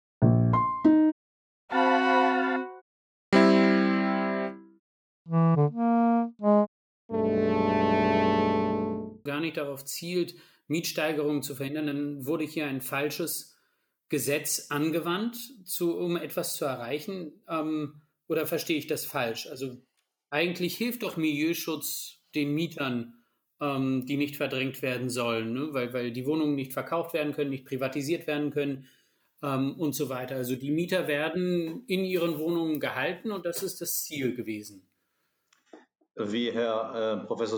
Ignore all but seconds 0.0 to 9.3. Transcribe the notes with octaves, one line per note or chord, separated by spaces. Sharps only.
A#1
C6
D#4
C4 F#4 C5 F5 A5 B5
G3 C4 E4
E3
D3
A#3
G#3
B1 G2 G#3 A3